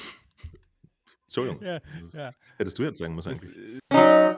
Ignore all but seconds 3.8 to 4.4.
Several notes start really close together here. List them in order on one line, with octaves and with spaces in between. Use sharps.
C#4 D#4 F#3